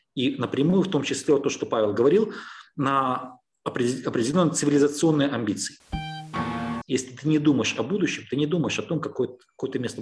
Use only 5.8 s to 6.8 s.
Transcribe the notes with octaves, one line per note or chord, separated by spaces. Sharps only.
D#3 G5
D#1 E2 A#2 C#6